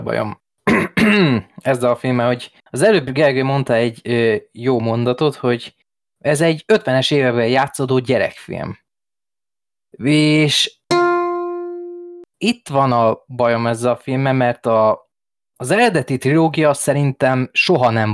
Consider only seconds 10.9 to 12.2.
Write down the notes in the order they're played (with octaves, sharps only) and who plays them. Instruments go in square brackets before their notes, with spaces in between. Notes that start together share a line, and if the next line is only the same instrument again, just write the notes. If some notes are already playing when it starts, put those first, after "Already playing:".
[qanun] F4